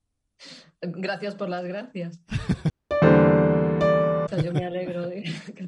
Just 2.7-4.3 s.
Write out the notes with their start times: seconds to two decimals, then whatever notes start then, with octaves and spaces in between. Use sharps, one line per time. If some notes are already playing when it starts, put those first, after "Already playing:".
2.91 D5
3.02 E2 D3 G3 A#3 D4 C5
3.81 D5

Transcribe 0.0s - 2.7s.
gracias por las gracias. O